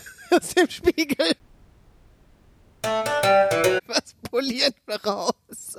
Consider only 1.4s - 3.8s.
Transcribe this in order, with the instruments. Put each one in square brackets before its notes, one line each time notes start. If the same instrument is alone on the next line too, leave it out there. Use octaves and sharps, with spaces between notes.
[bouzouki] A3
D4
G3
E3
F#3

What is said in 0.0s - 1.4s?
aus dem Spiegel?